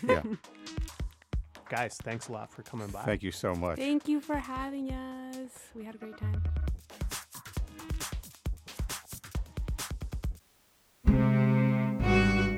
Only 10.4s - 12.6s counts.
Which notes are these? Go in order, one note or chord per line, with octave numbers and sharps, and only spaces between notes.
C3 G#3
G#1 G2 F#4